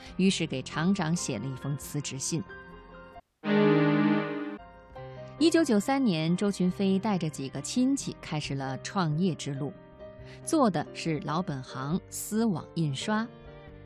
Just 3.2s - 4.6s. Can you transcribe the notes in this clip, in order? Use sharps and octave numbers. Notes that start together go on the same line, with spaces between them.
D#3 G#3 D4